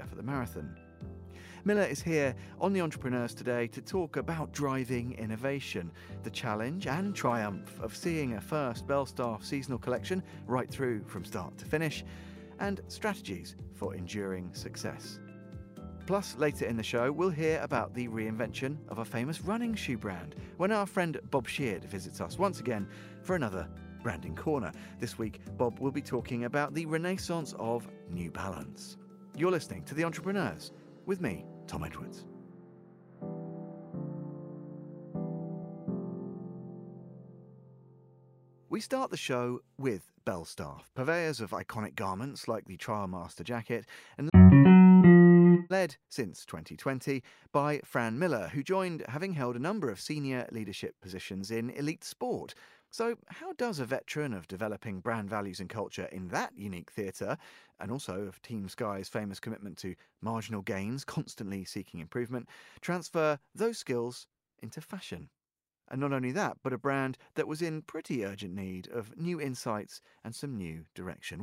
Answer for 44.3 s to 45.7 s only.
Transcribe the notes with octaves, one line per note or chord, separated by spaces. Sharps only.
F#2
C#3
F#3
F3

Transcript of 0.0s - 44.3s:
for the marathon. Millar is here on The Entrepreneurs today to talk about driving innovation, the challenge and triumph of seeing a first Belstaff seasonal collection right through from start to finish, and strategies for enduring success. Plus, later in the show, we'll hear about the reinvention of a famous running shoe brand when our friend Bob Sheard visits us once again for another Branding Corner. This week, Bob will be talking about the renaissance of New Balance. You're listening to The Entrepreneurs with me, Tom Edwards. We start the show with Belstaff, purveyors of iconic garments like the Trialmaster jacket, and